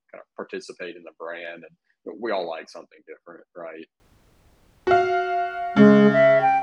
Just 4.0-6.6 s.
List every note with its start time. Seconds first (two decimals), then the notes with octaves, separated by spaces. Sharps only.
4.87 F#4 F5
5.76 C#3 G#3
6.12 E5
6.41 G5